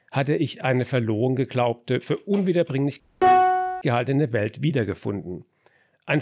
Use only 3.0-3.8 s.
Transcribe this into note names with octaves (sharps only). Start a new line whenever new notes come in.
F#4